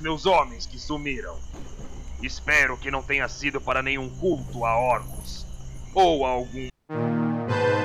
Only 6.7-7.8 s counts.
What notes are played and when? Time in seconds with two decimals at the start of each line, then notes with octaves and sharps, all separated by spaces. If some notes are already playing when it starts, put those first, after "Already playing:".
6.89 A#2 D#3
7.46 G#2 B2 B4 C5 A5 G6